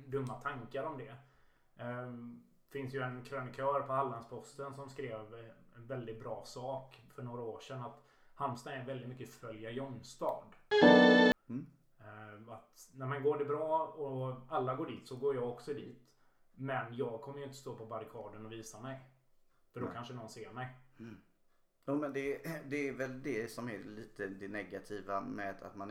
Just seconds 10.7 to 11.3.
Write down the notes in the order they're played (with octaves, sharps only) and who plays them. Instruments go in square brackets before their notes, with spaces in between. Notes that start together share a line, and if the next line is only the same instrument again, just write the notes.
[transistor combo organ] G#4
[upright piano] D#3 F#3 B3 D4 [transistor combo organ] A4